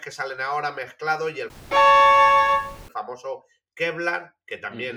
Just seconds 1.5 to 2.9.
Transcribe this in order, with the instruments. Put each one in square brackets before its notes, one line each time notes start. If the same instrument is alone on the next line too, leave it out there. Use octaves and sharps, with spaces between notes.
[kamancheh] C#5 A5